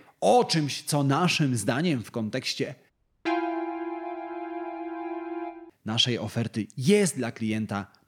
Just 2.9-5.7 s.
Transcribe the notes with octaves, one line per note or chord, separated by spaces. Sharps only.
E4 F4 F5 G5 G#5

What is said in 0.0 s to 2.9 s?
o czymś, co naszym zdaniem w kontekście